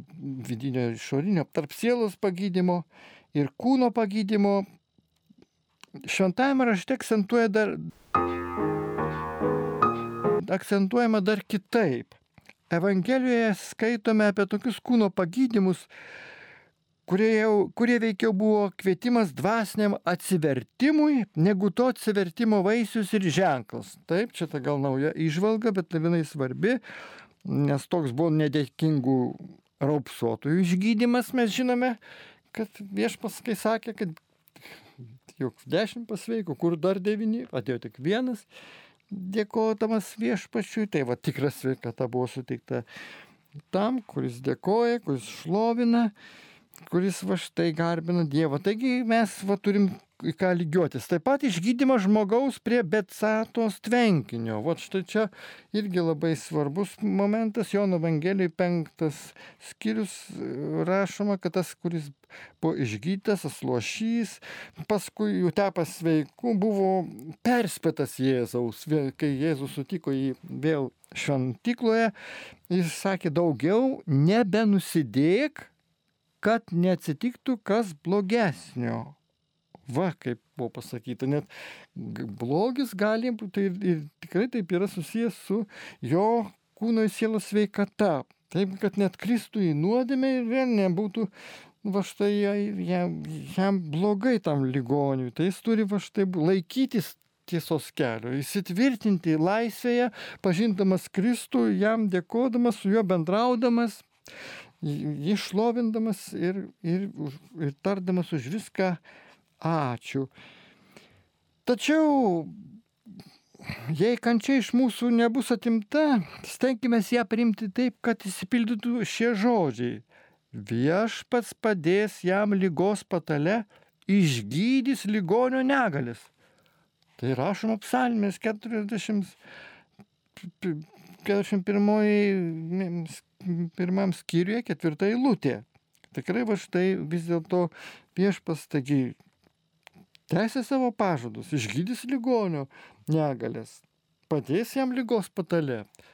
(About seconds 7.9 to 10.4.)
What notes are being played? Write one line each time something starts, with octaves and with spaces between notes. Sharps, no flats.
F2 D#6
D#3 G#3
D#2
D#3 G#3 B3
A#2 D#6
F3 G#3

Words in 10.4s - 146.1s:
akcentuojama dar kitaip. Evangelijoje skaitome apie tokius kūno pagydymus, kurie, jau, kurie veikiau buvo kvietimas dvasiniam atsivertimui, negu to atsivertimo vaisius ir ženklas. Taip, čia ta gal nauja išvalga, bet vienai svarbi, nes toks buvo nedėkingų raupsuotojų išgydymas, mes žinome, kad viešpas, kai sakė, kad juk dešimt pasveiko, kur dar devyni, atėjo tik vienas, dėkodamas viešpačiui, tai va tikra sveikata buvo suteikta tam, kuris dėkoja, kuris šlovina kuris va štai garbina Dievą. Taigi mes va turim į ką lygiuotis. Taip pat išgydymas žmogaus prie Betsatos tvenkinio. Va štai čia irgi labai svarbus momentas. Jono Evangelijai penktas skyrius e, rašoma, kad tas, kuris buvo išgydytas, aslošys, paskui jų tepas sveiku, buvo perspėtas Jėzaus. Kai Jėzus sutiko jį vėl šventykloje, jis sakė daugiau nebenusidėk kad neatsitiktų kas blogesnio. Va, kaip buvo pasakyta, net blogis gali, tai ir, ir tikrai taip yra susijęs su jo kūno ir sielos sveikata. Taip, kad net kristų į nuodėmę ir vėl nebūtų, va štai jam, jam blogai tam ligoniui. Tai jis turi va štai laikytis tiesos kelio, įsitvirtinti laisvėje, pažindamas Kristų, jam dėkodamas, su juo bendraudamas jį šlovindamas ir, ir, ir tardamas už viską ačiū. Tačiau, jei kančia iš mūsų nebus atimta, stenkime ją priimti taip, kad įsipildytų šie žodžiai. Viešpats padės jam lygos patale, išgydys ligonio negalės. Tai rašoma psalmės 40, 41 pirmam skyriuje ketvirta eilutė. Tikrai va štai vis dėlto viešpas, taigi, tęsė savo pažadus, išgydys ligonio negalės, padės jam lygos patale.